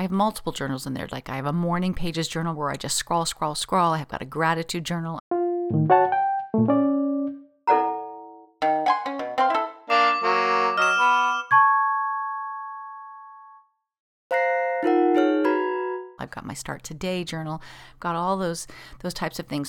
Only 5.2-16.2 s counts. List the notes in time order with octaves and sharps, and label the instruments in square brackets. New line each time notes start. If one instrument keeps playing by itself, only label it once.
[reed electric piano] F4
A2 D#3
F#4 C#5 F#5 A5
G5
A#2 A3
C#4 D5
[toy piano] E4 A4 D5 F#5 A#5
[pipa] D#3
F#5 G#5 C6
C#4
B2
C4 F5 C6
E4 A4
[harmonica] A#3 D4 F5 [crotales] D6
[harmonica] F#3 A#3
[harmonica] F#3 D#5 [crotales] F6 E7
[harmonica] B3 B5
[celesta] A5 C#6 G#6
[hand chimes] C5 F5 A#5 F#6 A#6 C7
D#4 F4 A#4 F#5
D#4 G#4 C#5 F6
F#4 B4 A#5 B5 G#6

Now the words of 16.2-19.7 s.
I've got my start today journal. I've got all those those types of things.